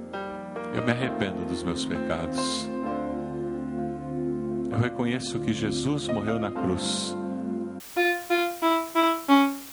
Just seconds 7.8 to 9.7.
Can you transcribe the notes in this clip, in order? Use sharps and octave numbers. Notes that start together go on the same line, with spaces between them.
F4
F4
E4
E4
C#4